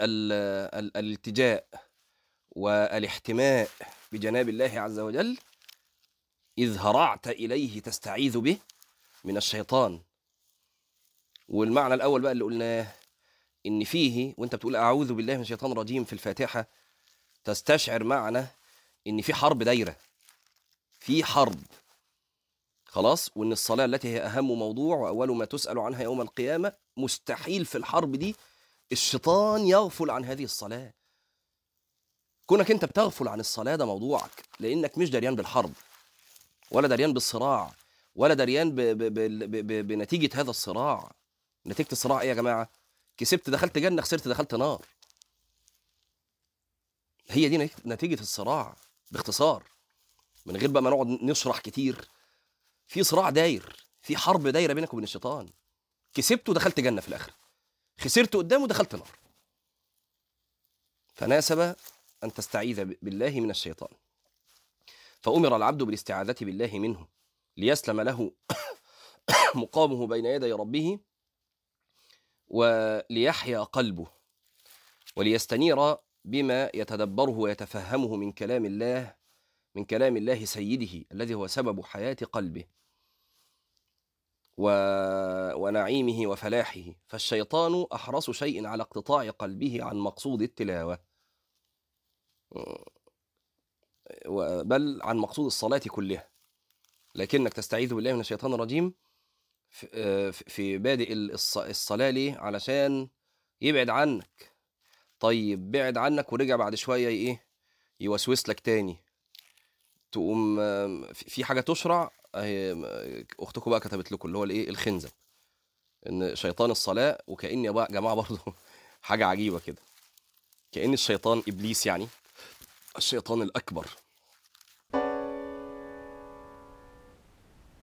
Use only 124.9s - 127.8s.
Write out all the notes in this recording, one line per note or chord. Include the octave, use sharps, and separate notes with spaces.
C#4 G#4 B4 D5 F#5 A5